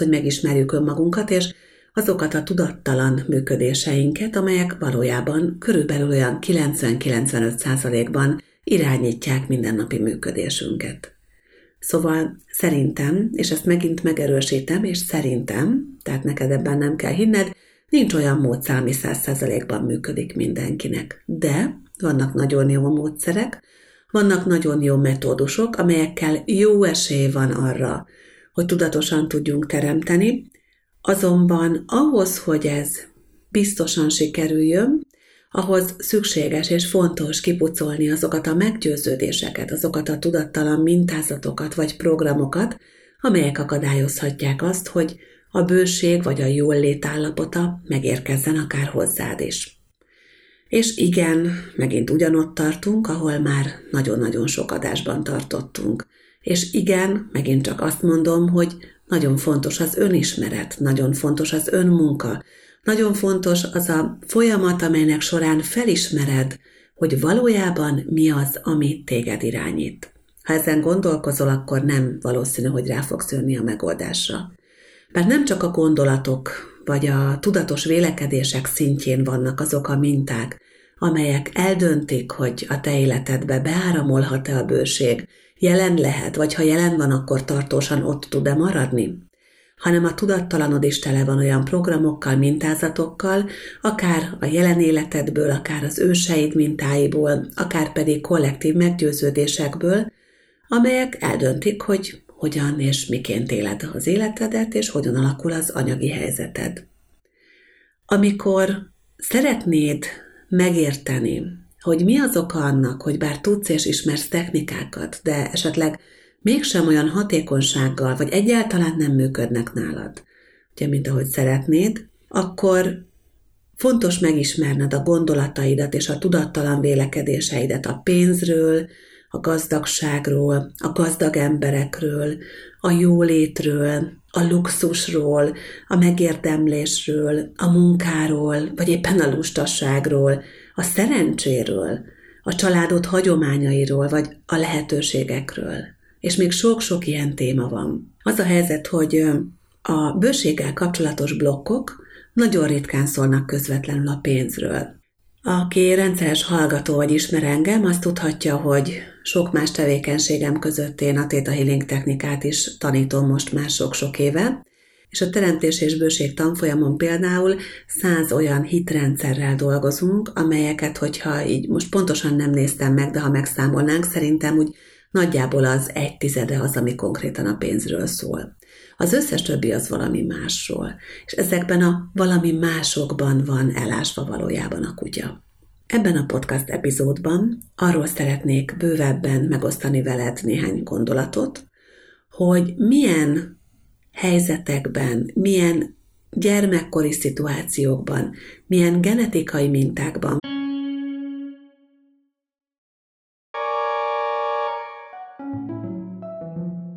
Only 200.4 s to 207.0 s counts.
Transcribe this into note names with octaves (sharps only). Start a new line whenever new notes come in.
C#4
A#4 C#5 D5 G#5
F#5
C#4
A2
E4
F#3
E5
E3
F3